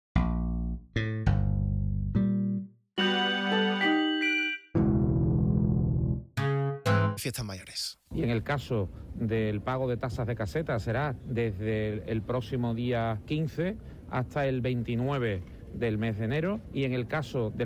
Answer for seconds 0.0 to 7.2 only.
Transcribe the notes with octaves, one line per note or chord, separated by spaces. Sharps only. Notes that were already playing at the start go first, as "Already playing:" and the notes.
A#1
A2
G1 D#2
A#2 G3
G3 B3 F#4 F#5 G6 F7 F#7
A4
D#4 G4 G5 B6 F#7
F#6 B6 D7
E1 C#2 B2 E3
C#3
G#2 E3 C4